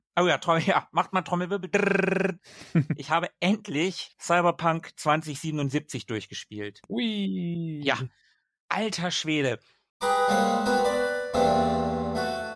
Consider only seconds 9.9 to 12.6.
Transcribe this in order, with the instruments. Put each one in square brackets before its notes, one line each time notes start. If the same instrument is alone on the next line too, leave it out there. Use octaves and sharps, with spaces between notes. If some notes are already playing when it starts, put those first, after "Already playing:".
[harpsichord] G4 G#4 B4 A#5 D6
G3 G#3 A#3 C4 C#5 F#5
B3 C4 F#4 A#4
B4 D5
E2 G2 A#2 A3 C4 D4
A3 F#4